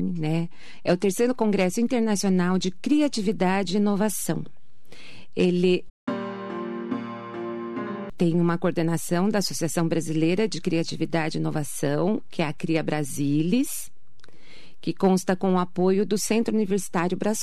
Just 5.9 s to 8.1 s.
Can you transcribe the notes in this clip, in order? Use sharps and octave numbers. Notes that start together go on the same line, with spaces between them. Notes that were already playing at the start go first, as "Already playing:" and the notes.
A#2 G3
F3
A#2
F3
A#2 G#3
G3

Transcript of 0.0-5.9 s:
né? É o terceiro Congresso Internacional de Criatividade e Inovação. Ele